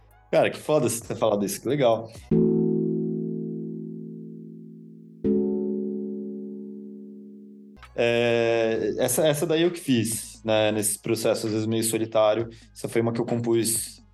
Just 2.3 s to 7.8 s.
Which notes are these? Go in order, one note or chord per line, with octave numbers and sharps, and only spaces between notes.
E3 A3 C4 F#4 A4
G#3 C#4 F#4 A4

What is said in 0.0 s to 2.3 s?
Cara, que foda você ter falado isso, que legal.